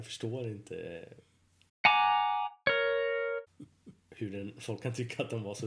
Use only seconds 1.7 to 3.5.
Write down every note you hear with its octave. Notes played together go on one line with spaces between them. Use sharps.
F#5 G#5 A#5 D6
A#4 C#5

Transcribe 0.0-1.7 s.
förstår inte eh,